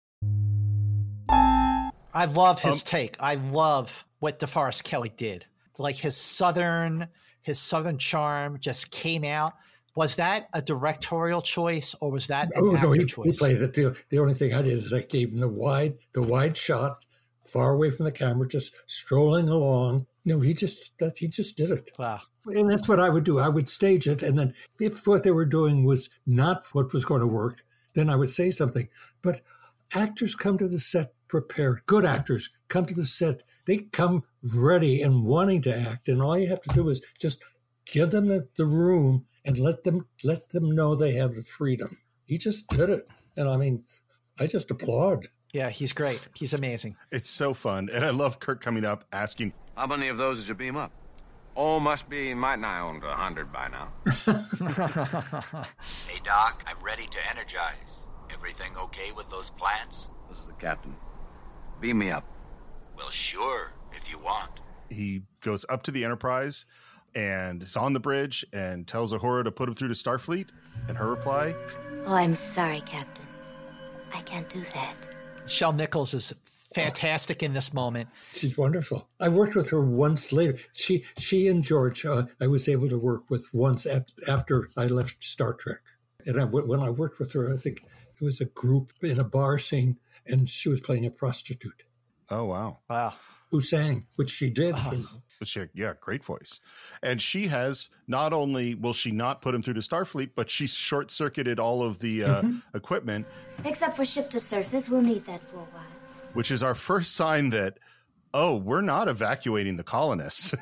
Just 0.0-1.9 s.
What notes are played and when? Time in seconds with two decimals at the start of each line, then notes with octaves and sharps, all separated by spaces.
0.22 G#2
1.29 A1 C4 G#5 A5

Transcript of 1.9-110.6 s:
I love his um, take. I love what DeForest Kelley did. Like his southern, his southern charm just came out. Was that a directorial choice or was that oh, no, he, choice? He played it. The, the only thing I did is I gave him the wide, the wide shot, far away from the camera, just strolling along. No, he just that he just did it. Wow. And that's what I would do. I would stage it, and then if what they were doing was not what was going to work, then I would say something. But actors come to the set prepared. Good actors come to the set. They come ready and wanting to act, and all you have to do is just give them the, the room and let them let them know they have the freedom. He just did it, and I mean, I just applaud. Yeah, he's great. He's amazing. It's so fun, and I love Kirk coming up asking, "How many of those did you beam up?" Oh, must be might nigh on to a hundred by now. hey, Doc, I'm ready to energize. Everything okay with those plants? This is the captain. Beam me up. Well, sure, if you want. He goes up to the Enterprise and is on the bridge and tells Uhura to put him through to Starfleet. And her reply, Oh, I'm sorry, Captain. I can't do that. Nichelle Nichols is fantastic in this moment. She's wonderful. I worked with her once later. She she and George, uh, I was able to work with once after I left Star Trek. And I, when I worked with her, I think it was a group in a bar scene, and she was playing a prostitute. Oh wow! Wow. Who sang, which she did. Uh-huh. She, yeah, great voice. And she has not only will she not put him through to Starfleet, but she's short circuited all of the uh, mm-hmm. equipment. Except for ship to surface, we'll need that for a while. Which is our first sign that oh, we're not evacuating the colonists.